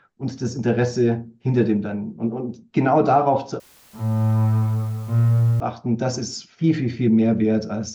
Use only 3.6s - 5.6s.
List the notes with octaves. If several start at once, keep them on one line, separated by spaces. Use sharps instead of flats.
A2
A#2